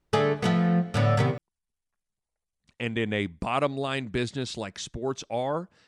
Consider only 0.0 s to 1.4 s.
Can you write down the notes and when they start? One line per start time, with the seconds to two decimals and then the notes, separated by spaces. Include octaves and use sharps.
0.13 D3 A3 G#4
0.42 F3 A3 B3
0.94 A2 D3 B3
1.17 C3 D#3 B3